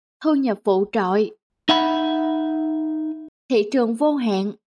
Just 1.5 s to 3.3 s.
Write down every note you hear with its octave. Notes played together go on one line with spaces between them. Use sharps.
D#4 E5 F#5 B5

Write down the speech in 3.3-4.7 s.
thị trường vô hạn,